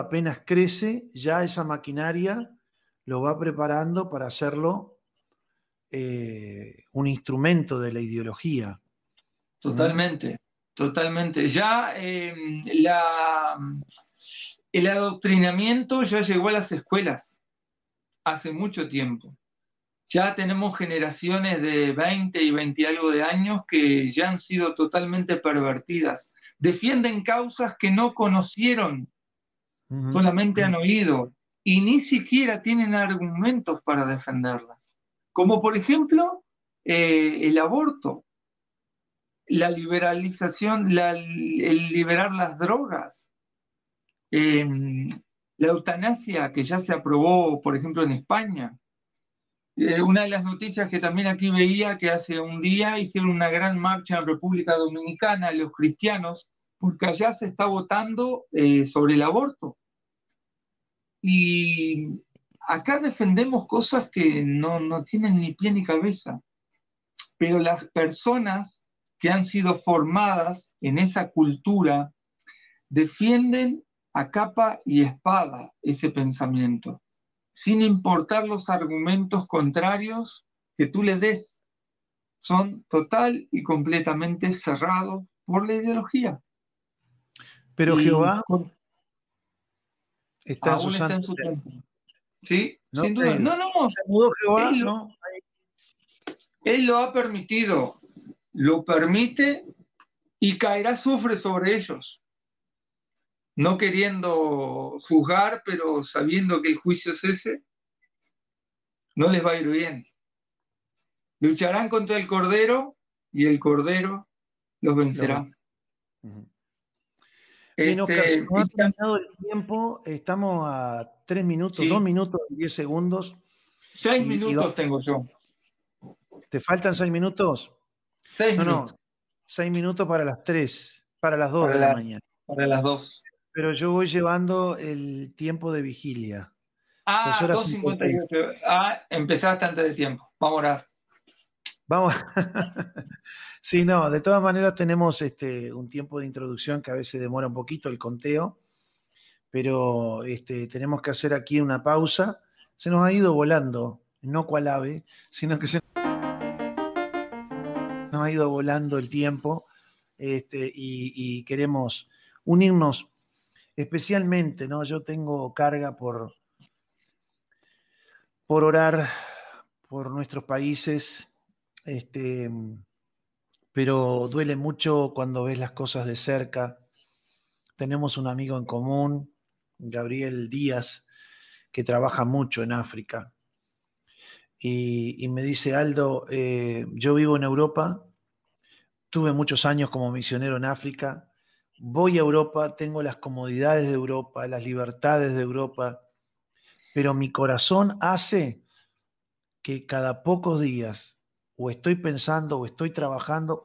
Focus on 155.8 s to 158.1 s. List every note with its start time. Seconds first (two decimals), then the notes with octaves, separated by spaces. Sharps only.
155.96 F4
156.04 D#2 D#3 C4 D#4
156.22 C4 D#4
156.41 A#3 D4
156.59 A#3 D4
156.77 D#4 G4
156.96 D4 F4
157.14 D4 F4
157.32 A#3
157.50 D3 C4
157.54 D#2
157.64 D4
157.75 C4 D#4
157.89 C4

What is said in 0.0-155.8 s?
apenas crece, ya esa maquinaria lo va preparando para hacerlo eh, un instrumento de la ideología. Totalmente, totalmente. Ya eh, la, el adoctrinamiento ya llegó a las escuelas hace mucho tiempo. Ya tenemos generaciones de 20 y 20 y algo de años que ya han sido totalmente pervertidas. Defienden causas que no conocieron, solamente han oído y ni siquiera tienen argumentos para defenderlas. Como por ejemplo eh, el aborto, la liberalización, el liberar las drogas, em, la eutanasia que ya se aprobó, por ejemplo, en España, eh, una de las noticias que también aquí veía que hace un día hicieron una gran marcha en República Dominicana, los cristianos, porque allá se está votando eh, sobre el aborto. Y acá defendemos cosas que no, no tienen ni pie ni cabeza, pero las personas que han sido formadas en esa cultura defienden a capa y espada ese pensamiento sin importar los argumentos contrarios que tú le des. Son total y completamente cerrados por la ideología. Pero Jehová está, en su templo. Sí, sin duda. No, no, Jehová, él, no. él lo ha permitido, lo permite y caerá sufre sobre ellos no queriendo juzgar, pero sabiendo que el juicio es ese, no les va a ir bien. Lucharán contra el Cordero y el Cordero los vencerá. Este, no ha terminado el tiempo, estamos a tres minutos, dos minutos y diez segundos. Seis minutos tengo yo. ¿Te faltan seis minutos? Seis no, minutos. No, seis minutos para las tres, para las dos de la mañana. Para las dos. Pero yo voy llevando el tiempo de vigilia. Ah, 2.58. Ah, empezaste antes de tiempo. Vamos a orar. Vamos. sí, no, de todas maneras tenemos este, un tiempo de introducción que a veces demora un poquito el conteo, pero este, tenemos que hacer aquí una pausa. Se nos ha ido volando, no cual ave, sino que se